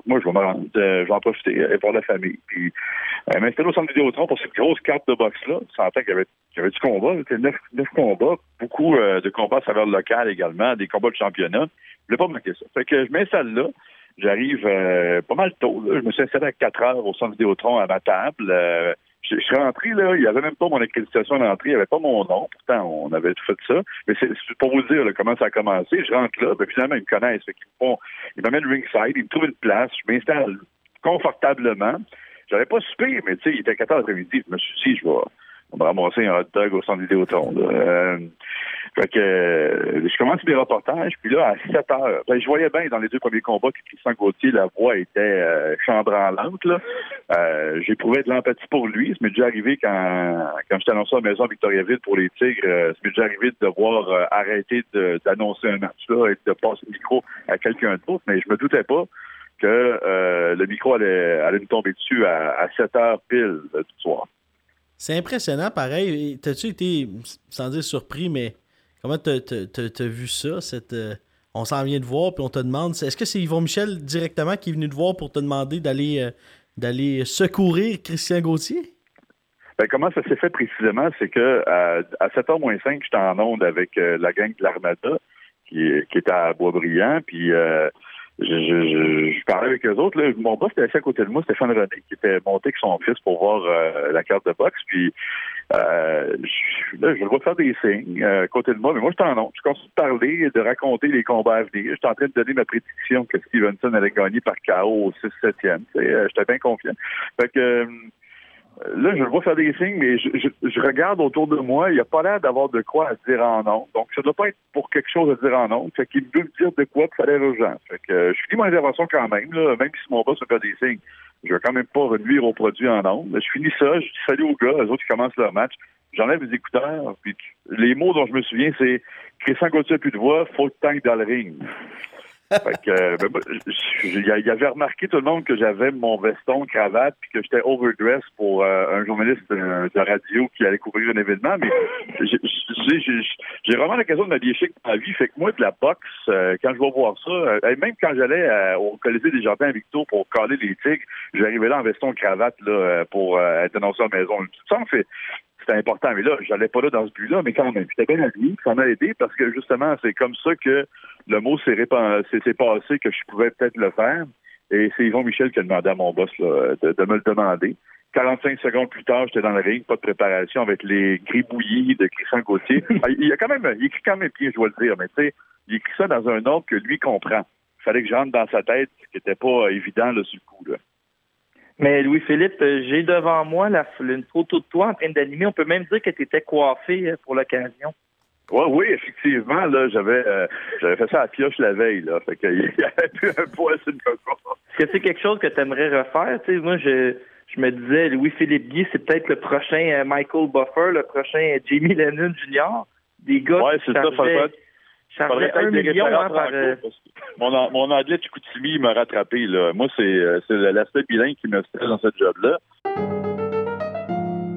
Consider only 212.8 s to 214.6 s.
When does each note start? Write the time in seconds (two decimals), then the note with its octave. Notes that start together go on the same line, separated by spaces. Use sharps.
212.85 G4
212.96 G#1 G2 D3 G#4
213.10 G#4
213.24 G#4
213.38 A4
213.52 A4
213.66 A#4
213.80 D#5
213.94 E5
214.09 A#1 G#2 F3 F5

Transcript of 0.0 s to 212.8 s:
moi, je vais me rendre, je vais en profiter voir la famille. Puis m'installer au centre Vidéotron pour cette grosse carte de boxe-là. Sentais qu'il y avait, qu'il y avait du combat, c'était neuf, combats, beaucoup de combats à saveur locale également, des combats de championnat. Je voulais pas manquer ça. Fait que je m'installe là. J'arrive euh, pas mal tôt. Là. Je me suis installé à 4 heures au centre Vidéotron à ma table. Euh, je, suis rentré, là, il n'y avait même pas mon accréditation d'entrée, il n'y avait pas mon nom. Pourtant, on avait tout fait ça. Mais c'est pour vous dire comment ça a commencé. Je rentre là, ben, finalement, ils me connaissent. Ils, font, ils m'amènent ringside, ils me trouvent une place, je m'installe confortablement. J'avais pas soupé, mais tu sais, il était 4 heures l'après-midi. Je me suis dit, je vais on va ramasser un hot dog au centre Vidéotron. Euh, fait que euh, je commence mes reportages, puis là, à 7 heures, ben, je voyais bien dans les deux premiers combats que Christian Gauthier, la voix était euh, chambranlante. Là. Euh, J'éprouvais de l'empathie pour lui. Ça m'est déjà arrivé quand, quand j'étais annoncé à la maison Victoriaville pour les Tigres, euh, ça m'est déjà arrivé de devoir euh, arrêter d'annoncer un match là et de passer le micro à quelqu'un d'autre, mais je me doutais pas que euh, le micro allait, allait me tomber dessus à, à 7 heures pile euh, du soir. C'est impressionnant, pareil. T'as-tu été, sans dire surpris, mais comment t'as as, vu ça? Cette, euh, on s'en vient de voir, puis on te demande. Est-ce que c'est Yvon Michel directement qui est venu te voir pour te demander d'aller euh, secourir Christian Gauthier? Ben, comment ça s'est fait précisément? C'est que à, à 7h-5, j'étais en onde avec euh, la gang de l'Armada qui, qui était à Boisbriand, puis je, je, je, parlais avec eux autres. Là. Mon boss était assis à côté de moi, Stéphane René, qui était monté avec son fils pour voir euh, la carte de boxe. Puis euh, je, là, je le vois faire des signes euh, à côté de moi, mais moi, j'étais en honte. Je continue de parler, de raconter les combats à venir. J'étais en train de donner ma prédiction que Stevenson allait gagner par KO au 6-7e. Euh, j'étais bien confiant. Fait que euh, Là, je le vois faire des signes, mais je, je, je regarde autour de moi, il n'y a pas l'air d'avoir de quoi à dire en nom. Donc, ça ne doit pas être pour quelque chose à dire en nom. Fait qu'il veut me dire de quoi, puis ça a l'air urgent. Fait que euh, je finis mon intervention quand même, là, même si mon boss me fait des signes. Je vais quand même pas renuire au produit en nom. Je finis ça, je dis salut aux gars, les autres qui commencent leur match. J'enlève les écouteurs, puis les mots dont je me souviens, c'est Christian Gauthier plus de voix, faut le tank dans le ring. Fait que, euh, ben, il y avait remarqué tout le monde que j'avais mon veston, cravate, puis que j'étais overdress pour euh, un journaliste de, radio qui allait couvrir un événement. Mais j'ai vraiment l'occasion de m'habiller chic dans ma vie. Fait que moi, de la boxe, euh, quand je vais voir ça, euh, même quand j'allais au Colisée des Jardins à Victo pour caler les tigres, j'arrivais là en veston, cravate là, pour être annoncé à la maison. Ça me fait c'était important. Mais là, j'allais pas là dans ce but-là, mais quand même, j'étais bien habillé, ça m'a aidé parce que justement, c'est comme ça que le mot s'est passé que je pouvais peut-être le faire. Et c'est Yvon Michel qui a demandé à mon boss là, de, de, me le demander. 45 secondes plus tard, j'étais dans le ring, pas de préparation avec les gribouillis de Christian Gauthier. il a quand même, il écrit quand même bien, je dois le dire, mais tu sais, il écrit ça dans un ordre que lui comprend. Il fallait que j'entre dans sa tête, ce qui n'était pas évident là, sur le coup. Là. Mais Louis-Philippe, j'ai devant moi la, une photo de toi en train d'animer. On peut même dire que tu étais coiffé pour l'occasion. Ouais, oui, effectivement, là, j'avais euh, j'avais fait ça à pioche la veille, là. Fait qu'il y avait plus un poil sur le coco. Est-ce que c'est quelque chose que tu aimerais refaire? Tu sais, moi, je, je me disais, Louis-Philippe Guy, c'est peut-être le prochain Michael Buffer, le prochain Jamie Lennon Jr. Des gars ouais, c'est ça, faudrait, faudrait un million hein, par... Euh... Mon, mon anglais de Chicoutimi m'a rattrapé, là. Moi, c'est l'aspect bilingue qui me stresse dans ce job-là.